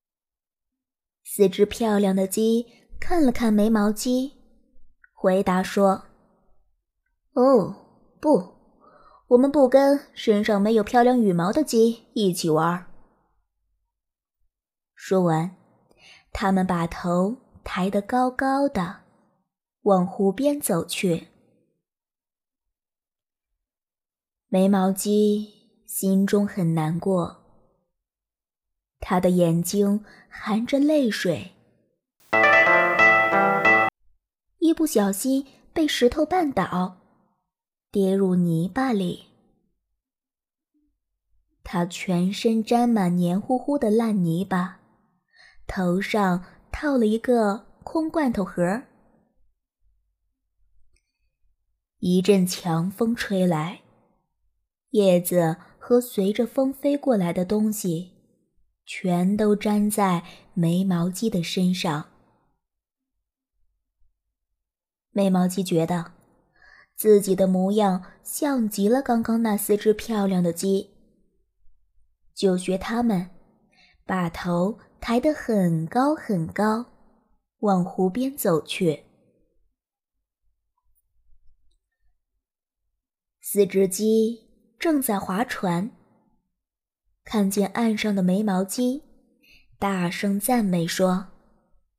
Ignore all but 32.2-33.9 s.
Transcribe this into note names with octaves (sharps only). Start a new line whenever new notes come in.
A2 E5
D5
E5
F3 E5
A2 E5
E3 G3
A2 E5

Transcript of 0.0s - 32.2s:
四只漂亮的鸡看了看眉毛鸡，回答说：“哦，不，我们不跟身上没有漂亮羽毛的鸡一起玩。”说完，他们把头抬得高高的，往湖边走去。眉毛鸡心中很难过，他的眼睛含着泪水，